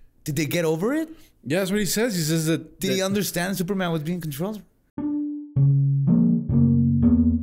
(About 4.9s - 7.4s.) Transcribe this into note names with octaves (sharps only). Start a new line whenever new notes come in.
D4
C#3
D3 F3 G#3 A#3
F#2 C#3 A3 A#3
E2 A#3 B3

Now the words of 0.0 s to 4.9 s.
Did they get over it? Yeah, that's what he says. He says that. Did that he understand Superman was being controlled?